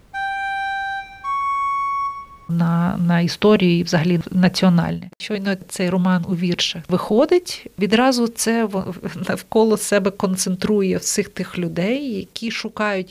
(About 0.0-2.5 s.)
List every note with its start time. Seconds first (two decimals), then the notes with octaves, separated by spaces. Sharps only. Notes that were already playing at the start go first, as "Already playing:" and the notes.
0.14 G5
1.24 C#6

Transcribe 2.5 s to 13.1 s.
на, на історію і взагалі національне. Щойно цей роман у віршах виходить відразу це навколо себе концентрує всіх тих людей, які шукають,